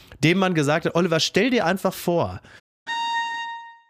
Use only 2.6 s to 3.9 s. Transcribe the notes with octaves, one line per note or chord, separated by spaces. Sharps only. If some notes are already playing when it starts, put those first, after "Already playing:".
A#5